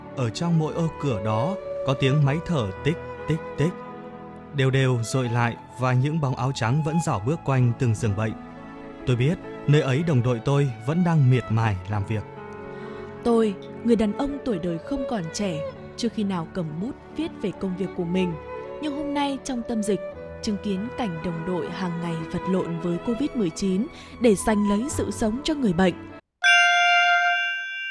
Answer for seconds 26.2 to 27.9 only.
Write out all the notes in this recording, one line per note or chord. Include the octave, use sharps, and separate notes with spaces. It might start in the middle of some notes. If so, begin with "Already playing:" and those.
F5 G6 D7 F7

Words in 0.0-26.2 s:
ở trong mỗi ô cửa đó có tiếng máy thở tích tích tích đều đều dội lại và những bóng áo trắng vẫn dảo bước quanh từng giường bệnh. Tôi biết nơi ấy đồng đội tôi vẫn đang miệt mài làm việc. Tôi, người đàn ông tuổi đời không còn trẻ, chưa khi nào cầm bút viết về công việc của mình. Nhưng hôm nay trong tâm dịch, chứng kiến cảnh đồng đội hàng ngày vật lộn với Covid-19 để giành lấy sự sống cho người bệnh,